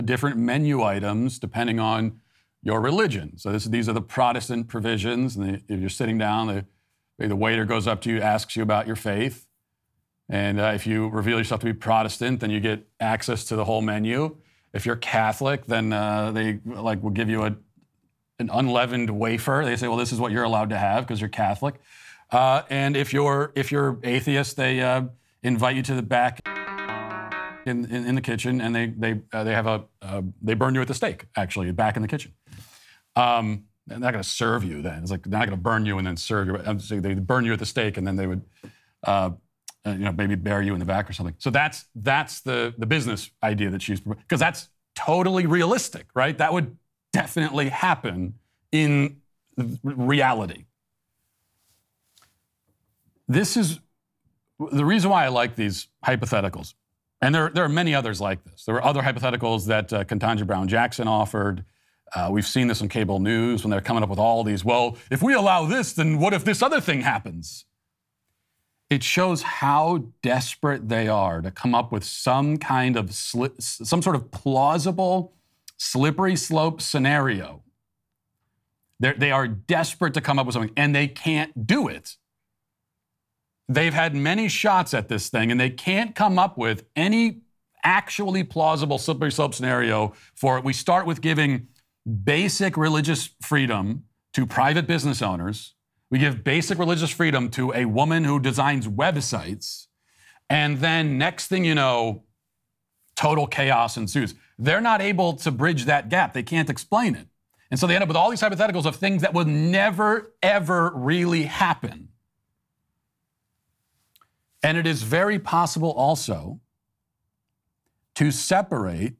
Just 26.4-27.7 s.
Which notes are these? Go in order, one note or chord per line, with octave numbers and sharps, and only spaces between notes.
G3 D#4
D#4
G3
D#4
A2 D#4
F#3
F#3 D#4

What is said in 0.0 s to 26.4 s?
different menu items depending on your religion. So this, these are the Protestant provisions, and they, if you're sitting down, they the waiter goes up to you, asks you about your faith. And uh, if you reveal yourself to be Protestant, then you get access to the whole menu. If you're Catholic, then uh, they like will give you a, an unleavened wafer. They say, well, this is what you're allowed to have because you're Catholic. Uh, and if you're if you're atheist, they uh, invite you to the back